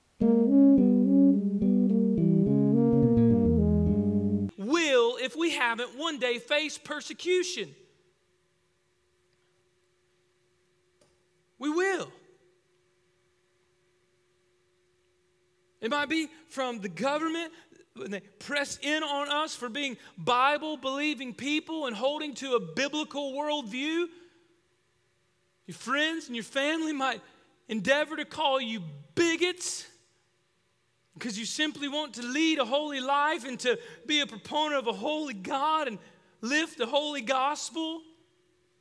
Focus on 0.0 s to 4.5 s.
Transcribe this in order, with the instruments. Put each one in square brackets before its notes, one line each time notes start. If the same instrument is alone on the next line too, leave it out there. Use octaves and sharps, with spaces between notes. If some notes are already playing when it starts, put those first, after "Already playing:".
[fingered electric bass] G#3 [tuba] A#3
[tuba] C#4
[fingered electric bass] G3 [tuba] B3
[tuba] C#4
G#3
[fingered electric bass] G3 [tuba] B3
[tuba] A#3
[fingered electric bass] E3 [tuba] G3
[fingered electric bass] C#3 [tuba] G#3
[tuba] A#3
[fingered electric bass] C#3
B2
A#2
G2
E2
[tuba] G#3
[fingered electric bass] G2